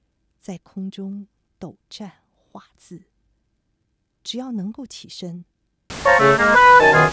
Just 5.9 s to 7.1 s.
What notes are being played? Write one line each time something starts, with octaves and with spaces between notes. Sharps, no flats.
C5 C#5 F5 A5 A#5 C#6
C#3 A3
G#3 A#3
B4
F#2 D#3 G#5 A5
F#2 B2 D#3 F4 G#4 G#5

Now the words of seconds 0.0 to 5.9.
在空中抖颤画字。只要能够起身，